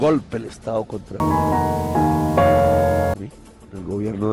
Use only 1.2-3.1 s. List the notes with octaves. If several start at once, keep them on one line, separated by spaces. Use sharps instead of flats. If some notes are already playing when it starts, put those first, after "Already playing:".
Already playing: F1 D#2 D#3 A#5 C#6
G#5 B5
F1 F#5 A#5
D#2 D#3 F5 G#5
F1 C#5 F5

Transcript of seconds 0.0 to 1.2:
golpe el Estado contra